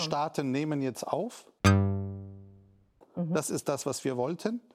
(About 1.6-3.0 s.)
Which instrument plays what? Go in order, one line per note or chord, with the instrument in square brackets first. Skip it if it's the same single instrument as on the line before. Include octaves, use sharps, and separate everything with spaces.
[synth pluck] G2 D6 D#6 G6